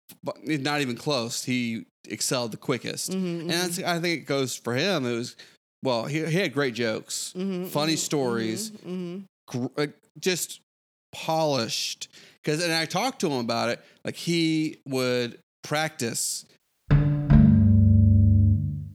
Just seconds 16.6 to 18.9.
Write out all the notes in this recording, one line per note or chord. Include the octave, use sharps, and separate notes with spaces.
D3
D2 G2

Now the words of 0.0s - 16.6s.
not even close, he excelled the quickest, Mhm, and that's, I think it goes for him. It was well, he, he had great jokes, Mhm, funny mhm, stories, mhm, gr- just polished. Because and I talked to him about it. Like he would practice